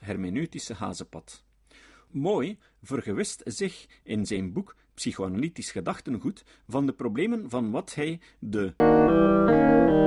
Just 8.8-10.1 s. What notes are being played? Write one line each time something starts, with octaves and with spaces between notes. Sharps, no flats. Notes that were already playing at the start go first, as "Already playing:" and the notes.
Already playing: D#3 A#3 D4 F#4
E3 G3
E3
D#3 A#3 C#4
D#3
E3
D#3 G3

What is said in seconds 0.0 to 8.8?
hermeneutische hazenpad. Mooi vergewist zich in zijn boek Psychoanalytisch gedachtengoed van de problemen van wat hij de